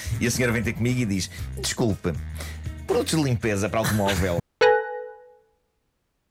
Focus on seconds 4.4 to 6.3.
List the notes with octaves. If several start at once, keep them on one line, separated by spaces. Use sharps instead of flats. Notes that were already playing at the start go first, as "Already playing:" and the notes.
A4 B4 G#5 F#6 A#6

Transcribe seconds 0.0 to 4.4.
E a senhora vem ter comigo e diz: Desculpa, produtos de limpeza para automóvel.